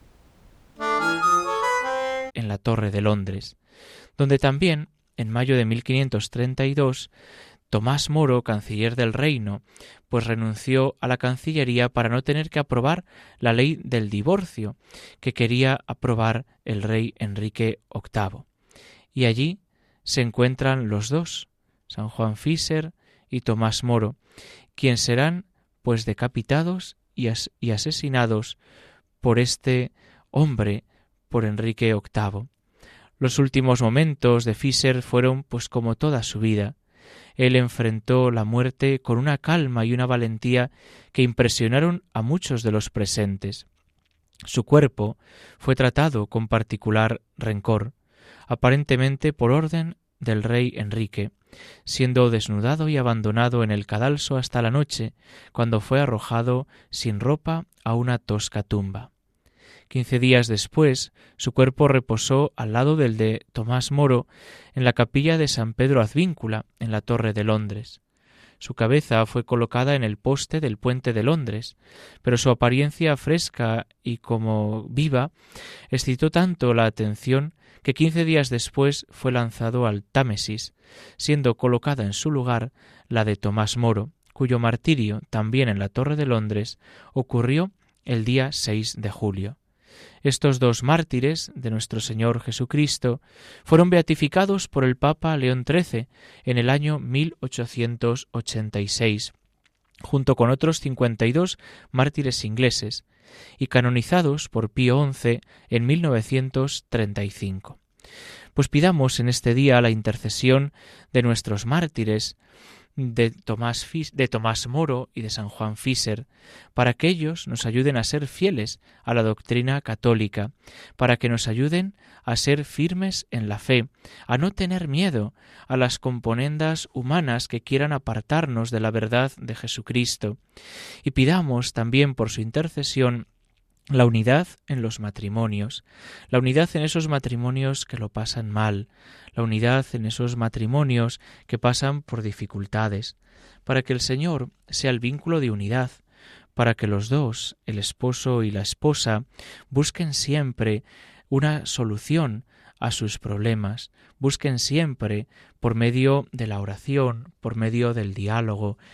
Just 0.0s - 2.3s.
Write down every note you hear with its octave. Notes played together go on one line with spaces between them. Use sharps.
A3 D4
E3 G#5 F6
F3 D#6
A4 C#5
B4
C4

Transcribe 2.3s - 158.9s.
en la Torre de Londres, donde también en mayo de 1532, Tomás Moro, canciller del reino, pues renunció a la Cancillería para no tener que aprobar la ley del divorcio que quería aprobar el rey Enrique VIII. Y allí se encuentran los dos, San Juan Fischer y Tomás Moro, quienes serán pues decapitados y, y asesinados por este hombre, por Enrique VIII. Los últimos momentos de Fischer fueron pues como toda su vida. Él enfrentó la muerte con una calma y una valentía que impresionaron a muchos de los presentes. Su cuerpo fue tratado con particular rencor, aparentemente por orden del rey Enrique, siendo desnudado y abandonado en el cadalso hasta la noche, cuando fue arrojado sin ropa a una tosca tumba. Quince días después, su cuerpo reposó al lado del de Tomás Moro en la capilla de San Pedro Advíncula, en la Torre de Londres. Su cabeza fue colocada en el poste del puente de Londres, pero su apariencia fresca y como viva excitó tanto la atención que quince días después fue lanzado al Támesis, siendo colocada en su lugar la de Tomás Moro, cuyo martirio, también en la Torre de Londres, ocurrió el día 6 de julio. Estos dos mártires de nuestro Señor Jesucristo fueron beatificados por el Papa León XIII en el año 1886, junto con otros 52 mártires ingleses, y canonizados por Pío XI en 1935. Pues pidamos en este día la intercesión de nuestros mártires, de Tomás, de Tomás Moro y de San Juan Fischer, para que ellos nos ayuden a ser fieles a la doctrina católica, para que nos ayuden a ser firmes en la fe, a no tener miedo a las componendas humanas que quieran apartarnos de la verdad de Jesucristo. Y pidamos también por su intercesión la unidad en los matrimonios, la unidad en esos matrimonios que lo pasan mal, la unidad en esos matrimonios que pasan por dificultades, para que el Señor sea el vínculo de unidad, para que los dos, el esposo y la esposa, busquen siempre una solución a sus problemas, busquen siempre, por medio de la oración, por medio del diálogo,